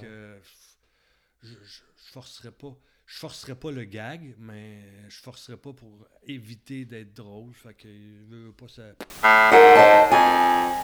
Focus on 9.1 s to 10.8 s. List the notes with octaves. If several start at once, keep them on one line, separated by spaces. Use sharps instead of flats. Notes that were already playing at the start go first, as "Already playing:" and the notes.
A2
G#2 A#4 F#5
C5 D#5 A5
F2 G#5